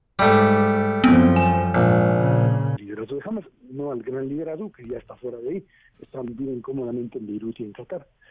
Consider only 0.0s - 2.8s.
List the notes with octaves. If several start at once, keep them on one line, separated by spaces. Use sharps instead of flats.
G#2 G3 A3 D6
F#2 F3 B3 C4
G#5
A#1 G#2
A#2 C#3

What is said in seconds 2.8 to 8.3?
liderazgo de Hamas, no al gran liderazgo que ya está fuera de ahí, están viviendo cómodamente en Beirut y en Qatar.